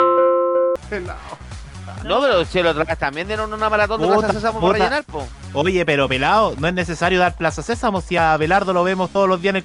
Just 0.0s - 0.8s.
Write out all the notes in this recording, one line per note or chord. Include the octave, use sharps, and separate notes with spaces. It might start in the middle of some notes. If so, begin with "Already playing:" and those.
Already playing: F4 C5 C6 E6
C5
C5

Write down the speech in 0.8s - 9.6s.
pelado? No, pero che, lo otra vez también dieron una maratón de Plaza Sésamo para rellenar, po. Oye, pero pelado, no es necesario dar Plaza Sésamo si a Belardo lo vemos todos los días en el